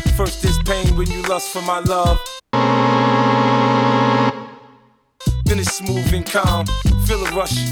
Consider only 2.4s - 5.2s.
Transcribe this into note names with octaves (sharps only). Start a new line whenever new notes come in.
B2 A3 C4 C#4 G#4 A#4